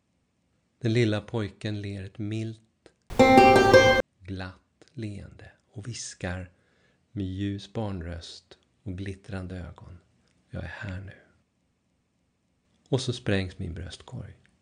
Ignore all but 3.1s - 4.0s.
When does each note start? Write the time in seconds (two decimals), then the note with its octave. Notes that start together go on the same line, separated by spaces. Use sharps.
3.19 C4
3.37 G4
3.56 G4
3.73 C5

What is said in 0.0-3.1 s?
Den lilla pojken ler ett milt,